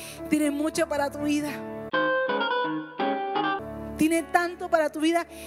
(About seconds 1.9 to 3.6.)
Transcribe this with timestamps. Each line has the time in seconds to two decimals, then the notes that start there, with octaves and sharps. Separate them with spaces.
1.93 D#3 C5
2.29 G#3 C#4 B4
2.41 A#4
2.51 B4
2.64 D#3
3.00 G#3 C#4 G4
3.35 D#3 G#4
3.44 G4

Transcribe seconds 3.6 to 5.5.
Tiene tanto para tu vida